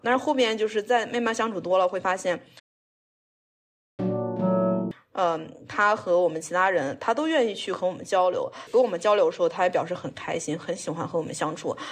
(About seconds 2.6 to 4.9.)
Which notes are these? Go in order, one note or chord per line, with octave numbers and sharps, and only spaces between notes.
A#2 F#3 D4
E3 F#3 A3